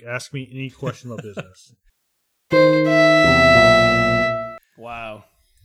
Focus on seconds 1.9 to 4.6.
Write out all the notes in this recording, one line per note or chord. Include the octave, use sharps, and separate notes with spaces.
D#3 C5
E5
E2 C3
B1 A#2